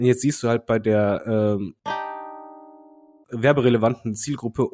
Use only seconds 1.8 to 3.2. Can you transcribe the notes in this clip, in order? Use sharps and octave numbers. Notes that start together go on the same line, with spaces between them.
D4 D#4 G4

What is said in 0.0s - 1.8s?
jetzt siehst du halt bei der ähm,